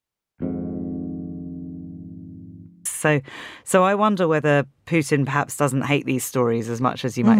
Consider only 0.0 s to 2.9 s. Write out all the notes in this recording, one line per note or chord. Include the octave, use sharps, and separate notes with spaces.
G#1 F2 G#2